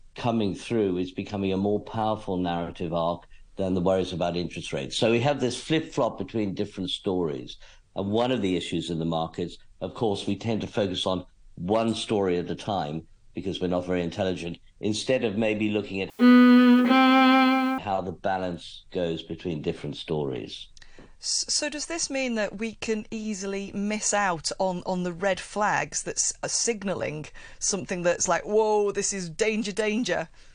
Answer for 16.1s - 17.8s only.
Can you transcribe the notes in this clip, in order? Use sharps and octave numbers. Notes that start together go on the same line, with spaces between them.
B3
C4